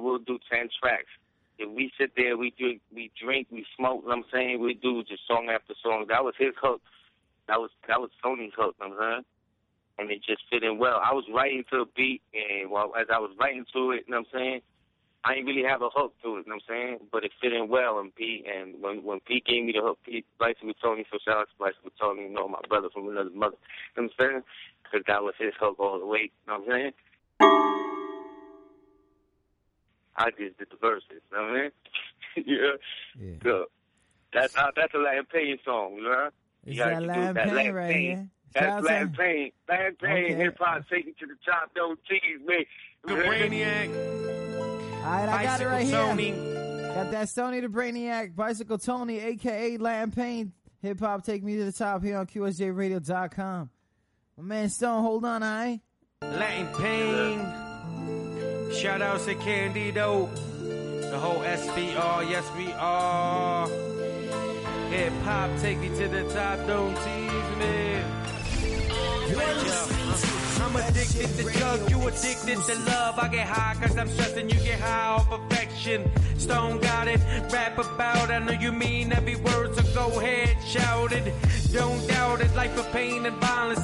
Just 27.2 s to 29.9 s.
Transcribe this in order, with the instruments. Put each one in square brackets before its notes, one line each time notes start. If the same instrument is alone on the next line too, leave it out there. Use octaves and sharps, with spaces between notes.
[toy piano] D4 D#4 F#4 G4 E5 D6